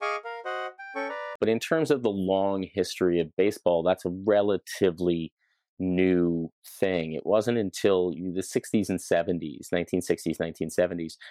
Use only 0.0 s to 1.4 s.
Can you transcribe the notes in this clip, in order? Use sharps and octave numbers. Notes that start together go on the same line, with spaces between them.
G#4 D#5 F5 G#5 C#6 D6
A#4 F5
F#4 C5 D#5 F#5
G5
C#4 A4 G5 C#6
B4 D5 A#5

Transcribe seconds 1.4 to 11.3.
but in terms of the long history of baseball, that's a relatively new thing. It wasn't until the 60s and 70s, 1960s, 1970s,